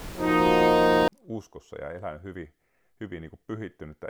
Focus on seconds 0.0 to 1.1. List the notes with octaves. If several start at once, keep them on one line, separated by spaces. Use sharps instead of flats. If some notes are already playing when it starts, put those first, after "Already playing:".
F3 A#3 D#4 F#4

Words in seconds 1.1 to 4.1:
uskossa ja elänyt hyvin, hyvin niin pyhittynyttä